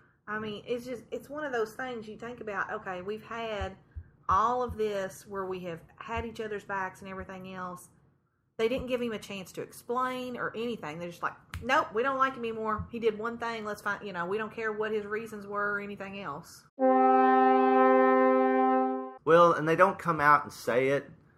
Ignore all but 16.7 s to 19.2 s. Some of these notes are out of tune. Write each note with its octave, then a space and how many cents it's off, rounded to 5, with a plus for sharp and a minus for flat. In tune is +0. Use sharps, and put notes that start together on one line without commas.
C4 -15 G4 +35